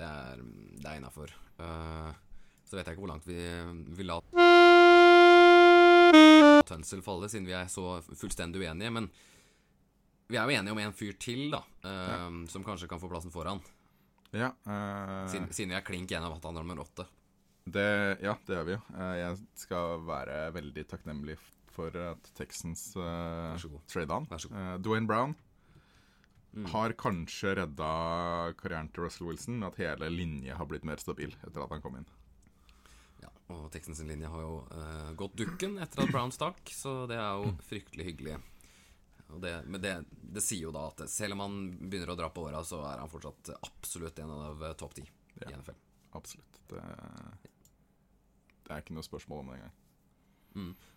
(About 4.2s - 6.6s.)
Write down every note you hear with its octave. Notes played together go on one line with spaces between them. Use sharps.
F4
D#4
D4